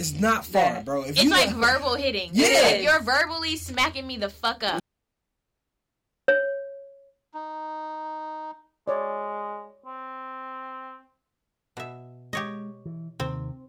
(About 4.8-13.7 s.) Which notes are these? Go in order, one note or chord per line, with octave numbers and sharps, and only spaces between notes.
C#5
D#4
G#3 C#5 D5
C4
B2 E5
G#3 G4 C#5 D#5
E3
D#2 C3 D#3 C4